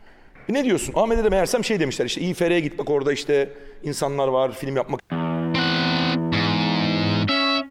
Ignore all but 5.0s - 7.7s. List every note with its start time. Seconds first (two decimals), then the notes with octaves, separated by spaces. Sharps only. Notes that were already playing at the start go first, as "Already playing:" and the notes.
5.12 E2
5.55 C4 F#5
6.33 G#2
7.29 C#4 E5